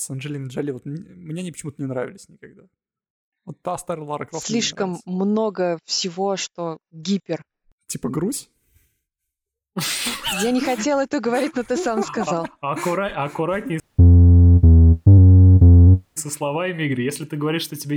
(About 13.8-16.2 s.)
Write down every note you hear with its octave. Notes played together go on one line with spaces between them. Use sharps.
F2
E2
G2
F#2
F2
F#2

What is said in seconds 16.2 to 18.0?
со словами игры. Если ты говоришь, что тебе